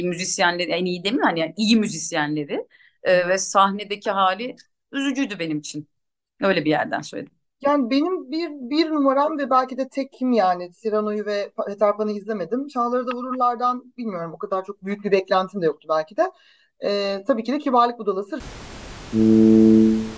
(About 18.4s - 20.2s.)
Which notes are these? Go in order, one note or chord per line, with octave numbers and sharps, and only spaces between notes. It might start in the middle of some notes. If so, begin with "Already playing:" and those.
A2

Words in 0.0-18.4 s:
müzisyenleri, en iyi değil mi? Hani yani iyi müzisyenleri e, ve sahnedeki hali üzücüydü benim için. Öyle bir yerden söyledim. Yani benim bir, bir numaram ve belki de tekim yani Cyrano'yu ve Peter Pan'ı izlemedim. Çağları da Vururlar'dan bilmiyorum o kadar çok büyük bir beklentim de yoktu belki de. E, tabii ki de Kibarlık Budalası